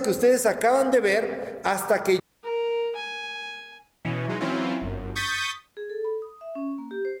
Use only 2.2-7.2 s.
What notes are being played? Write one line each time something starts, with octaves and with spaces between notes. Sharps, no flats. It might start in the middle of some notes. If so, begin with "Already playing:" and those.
A#4
G#5
B2 E3 C#4
F#3 G#3 D#4
E3 F#3 C4 C#4 E4 F4
G1 F#2
C#6 D#6 G6 A6 B6
G#4
A4
B5
D#6
E5
C#4
A#3
G4
C5